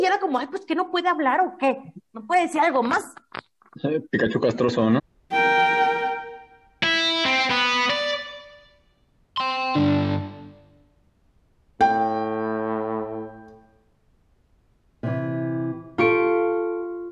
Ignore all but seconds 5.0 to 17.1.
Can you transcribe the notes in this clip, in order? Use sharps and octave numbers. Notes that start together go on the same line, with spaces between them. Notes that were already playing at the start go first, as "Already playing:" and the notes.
A#4 G5
E4
C4
B3
D5
G5 C6
G2 D3 D4
A2 G5
C3 E3
F4 G4 A4 C#6 D7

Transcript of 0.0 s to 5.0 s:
Y era como, ay, pues que no puede hablar o qué. No puede decir algo más. Pikachu castroso, ¿no?